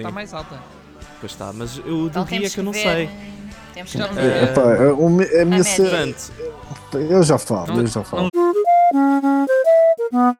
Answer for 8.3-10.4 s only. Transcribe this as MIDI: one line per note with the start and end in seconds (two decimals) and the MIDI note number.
8.34 8.53 65
8.54 8.64 68
8.66 8.90 77
8.92 9.21 61
9.22 9.46 61
9.48 9.62 72
9.65 9.92 76
9.98 10.07 70
10.12 10.29 59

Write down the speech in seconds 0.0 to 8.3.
está mais alta. Pois está, mas eu do Então dia temos que eu não ver, sei. Temos que Já- fazer. Eh, Epá, o me- a minha. Portanto, Eu já falo, Não, eu já não falo.